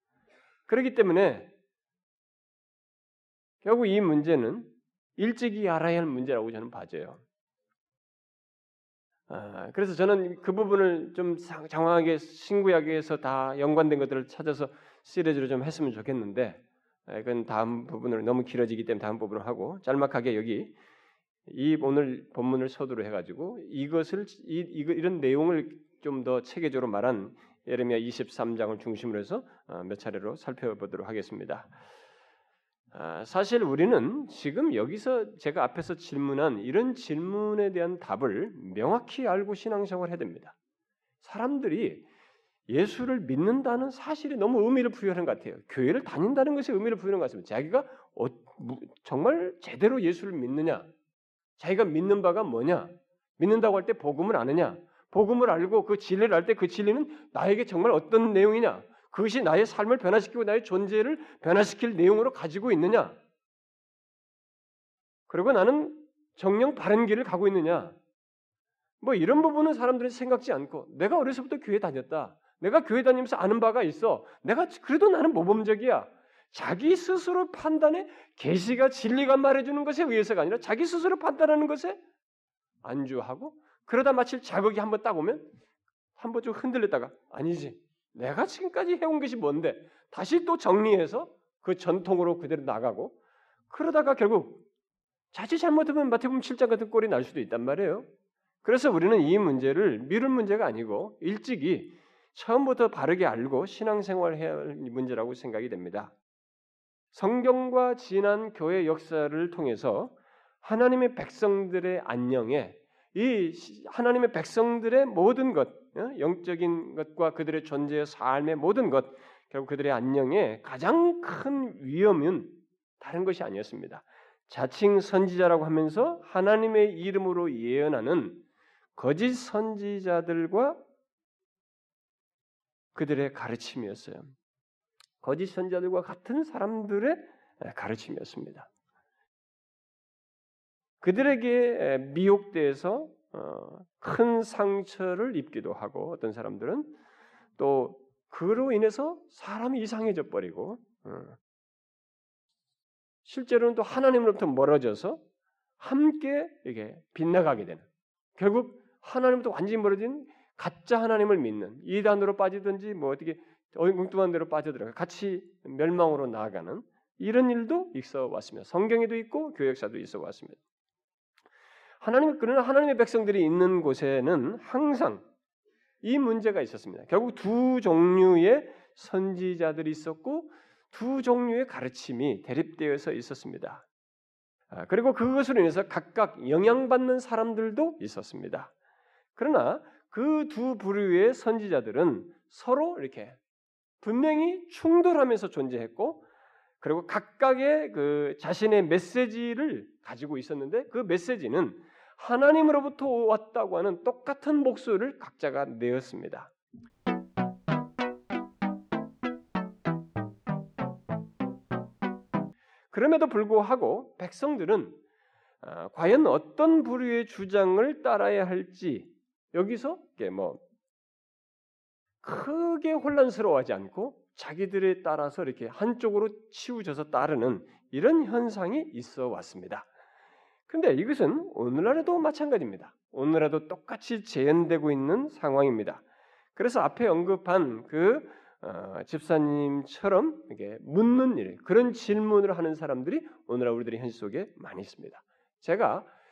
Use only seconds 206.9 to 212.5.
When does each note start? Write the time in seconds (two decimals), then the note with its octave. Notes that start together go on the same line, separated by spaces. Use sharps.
207.07 F#3 B3 E4 A4
207.37 B2 F#3 B3
207.68 D#3 G3 B3 E4
207.99 B3 D#4 F#4 B4 E5
208.30 G3 B3 E4
208.62 G3 B3 D#4
208.92 D#3 A3 C4 E4
209.23 B3 E4 B4 E5
209.55 F#3 A3 D#4 A4
209.85 E3 B3 E4 G4 D#5
210.16 A2 G3 D#4
210.47 D#3 G3 B3
210.78 C3 F#3 A3 C4
211.09 A2 E3 A3
211.40 B2 G3 C4
211.71 B2 F#3 A3 C4 D#4
212.02 G3 B3 F#4 B4
212.34 C3 E3 G3 B3 D#4